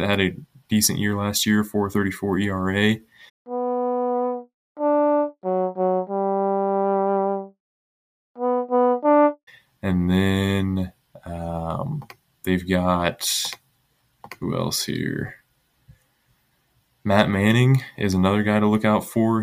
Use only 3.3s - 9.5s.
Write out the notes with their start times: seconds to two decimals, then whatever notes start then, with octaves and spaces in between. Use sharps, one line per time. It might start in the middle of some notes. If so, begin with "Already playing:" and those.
3.49 B3
4.79 D4
5.45 F#3
5.77 F#3
6.10 G3
8.38 B3
8.71 B3
9.04 D4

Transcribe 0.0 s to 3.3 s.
that had a decent year last year, 434 ERA.